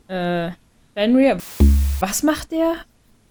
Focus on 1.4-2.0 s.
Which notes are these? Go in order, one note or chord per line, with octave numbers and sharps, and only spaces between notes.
C#2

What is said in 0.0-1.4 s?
äh, Fenrir.